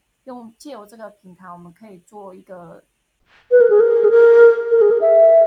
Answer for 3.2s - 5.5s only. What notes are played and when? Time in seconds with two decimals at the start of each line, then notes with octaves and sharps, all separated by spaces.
3.51 B4
3.61 A#4
3.70 G#4
3.80 A#4
4.04 G#4
4.11 A#4
4.71 A#4
4.81 G#4
4.91 A#4
5.01 E5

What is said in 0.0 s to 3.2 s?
用借由这个平台，我们可以做一个